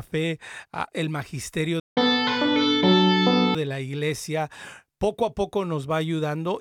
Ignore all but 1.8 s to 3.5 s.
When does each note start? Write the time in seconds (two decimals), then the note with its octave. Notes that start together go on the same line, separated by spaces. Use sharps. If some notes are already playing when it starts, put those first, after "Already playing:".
1.97 B3 A4
2.27 B4
2.41 D4
2.56 A4
2.83 F#3 A4
3.27 B3